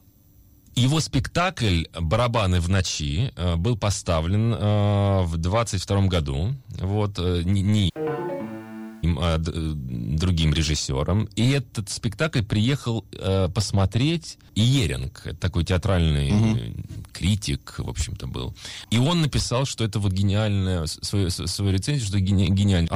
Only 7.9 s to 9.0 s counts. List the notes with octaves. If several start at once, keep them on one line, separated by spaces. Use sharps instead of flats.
D#3
D3
F3
C#4
A2